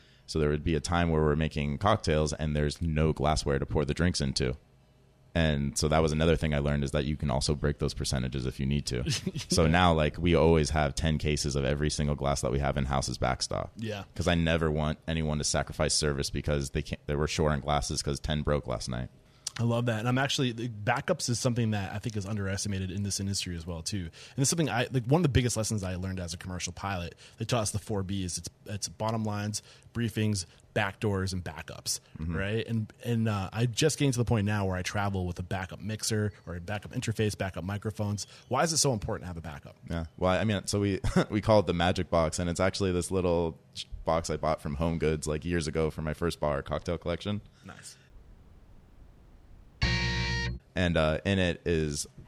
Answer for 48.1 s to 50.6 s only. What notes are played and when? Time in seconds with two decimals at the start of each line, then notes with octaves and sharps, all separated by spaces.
49.82 B1 A#2 F3 A#4 C#5